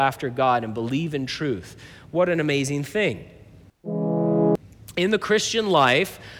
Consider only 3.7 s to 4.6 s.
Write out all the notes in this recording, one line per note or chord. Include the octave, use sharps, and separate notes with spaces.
C#3 E3 G#3